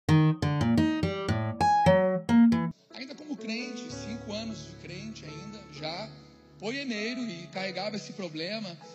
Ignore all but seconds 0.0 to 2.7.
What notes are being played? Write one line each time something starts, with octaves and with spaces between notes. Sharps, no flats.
D#3
D3
A#2
D#4
G3
A2
G#5
F#3
A#3
E3